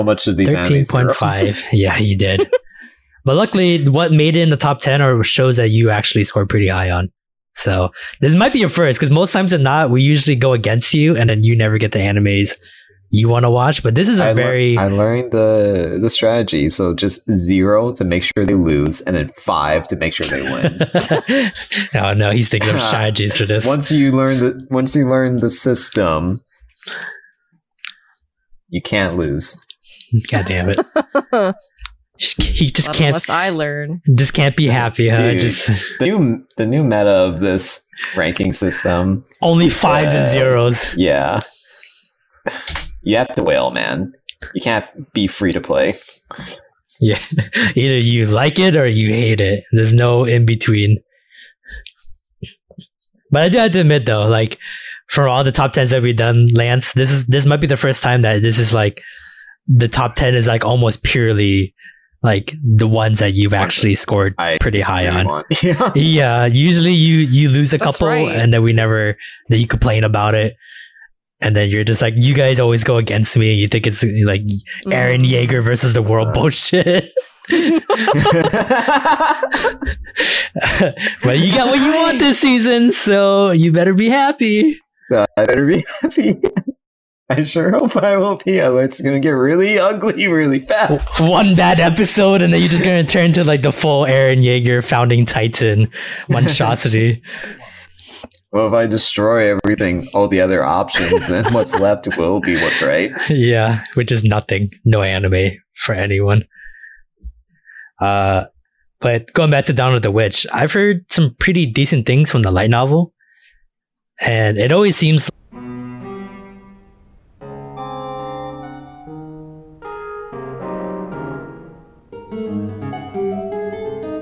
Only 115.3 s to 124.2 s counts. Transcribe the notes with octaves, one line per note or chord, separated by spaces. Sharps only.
B2
G3
C#2 G#3
C4 G#5 D6
D4 A#5 C7
F#5
D#3
G#4 A#4
C3 A#3
F#3 G3 C4 D#4 F4 G4
D#2 C#3 E3 A#4
A#4
A3
G#2
B3
C#3
F#5
G3
E5
G#4
A4
C3
D#4